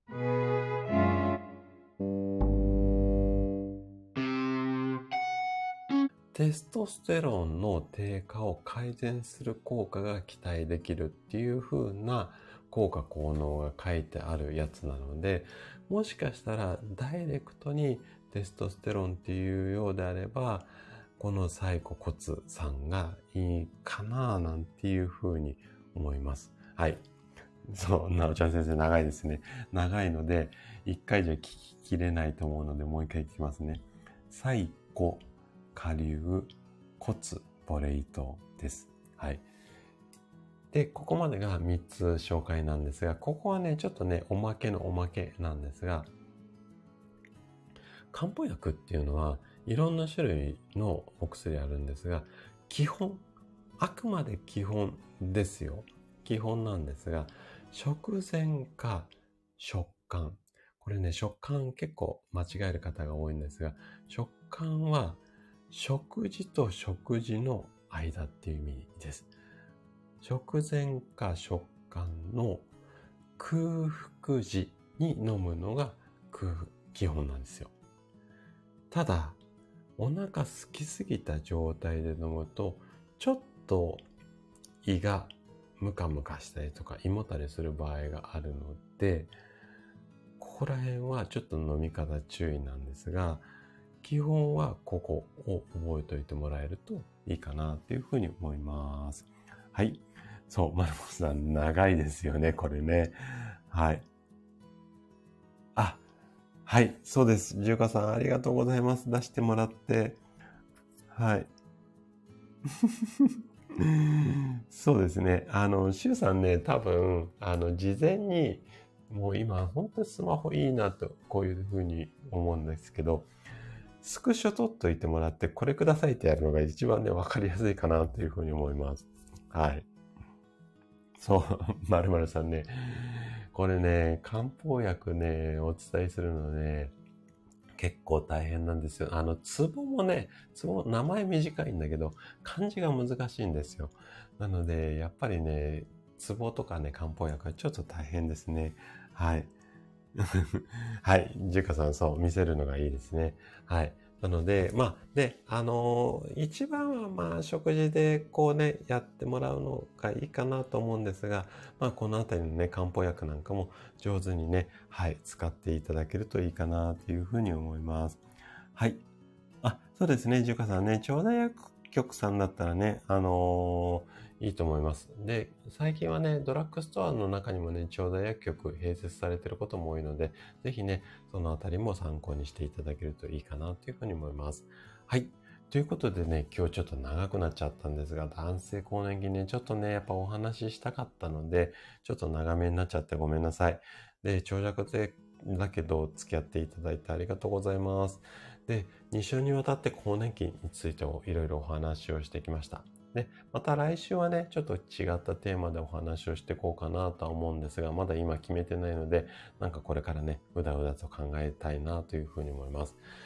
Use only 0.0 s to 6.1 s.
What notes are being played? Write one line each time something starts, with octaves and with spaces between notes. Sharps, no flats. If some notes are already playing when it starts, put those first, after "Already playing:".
B2 G#4 B4
F#2 G#3 C#4 D4 F4 E5
G2
G#1
C3
F#5
C#4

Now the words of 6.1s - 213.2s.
テストステロンの低下を改善する効果が期待できるっていう風な効果効能が書いてあるやつなので、もしかしたらダイレクトにテストステロンっていうようであれば、このサイコ骨さんがいいかななんていう風に思います。はい。そう、なおちゃん先生長いですね。長いので、一回じゃ聞ききれないと思うので、もう一回聞きますね。サイコ、下流、骨、ボレイトです。はい。で、ここまでが3つ紹介なんですが、ここはね、ちょっとね、おまけのおまけなんですが、漢方薬っていうのは、いろんな種類のお薬あるんですが、基本、あくまで基本ですよ。基本なんですが、食前か食感。これね、食感結構間違える方が多いんですが、食感は食事と食事の間っていう意味です。食前か食感の空腹時に飲むのが基本なんですよ。ただ、お腹空きすぎた状態で飲むと、ちょっと胃がムカムカしたりとか胃もたれする場合があるので、ここら辺はちょっと飲み方注意なんですが、基本はここを覚えておいてもらえるといいかなっていうふうに思います。はい。そう、マルモさん長いですよね、これね。はい。あ、はい、そうです。じゅうかさん、ありがとうございます。出してもらって。はい。そうですね。あの、シュウさんね、多分、あの、事前に、もう今、本当にスマホいいなと、こういうふうに思うんですけど、スクショ取っといてもらって、これくださいってやるのが一番ね、わかりやすいかなというふうに思います。はい。そう、まるまるさんね。これね、漢方薬ね、お伝えするのね、結構大変なんですよ。あの、ツボもね、ツボ、名前短いんだけど、漢字が難しいんですよ。なので、やっぱりね、ツボとかね、漢方薬はちょっと大変ですね。はい。はい。ジュカさん、そう、見せるのがいいですね。はい。なので、まあ、で、あのー、一番はまあ、食事でこうね、やってもらうのがいいかなと思うんですが、まあ、このあたりのね、漢方薬なんかも上手にね、はい、使っていただけるといいかなというふうに思います。はい。あ、そうですね、ジュカさんね、腸内薬局さんだったらね、あのー、いいと思います。で、最近はね、ドラッグストアの中にもね、調剤薬局併設されてることも多いので、ぜひね、そのあたりも参考にしていただけるといいかなというふうに思います。はい。ということでね、今日ちょっと長くなっちゃったんですが、男性更年期ね、ちょっとね、やっぱお話ししたかったので、ちょっと長めになっちゃってごめんなさい。で、長尺でだけど付き合っていただいてありがとうございます。で、2週にわたって更年期についてもいろいろお話をしてきました。で、また来週はね、ちょっと違ったテーマでお話をしていこうかなとは思うんですが、まだ今決めてないので、なんかこれからね、うだうだと考えたいなというふうに思います。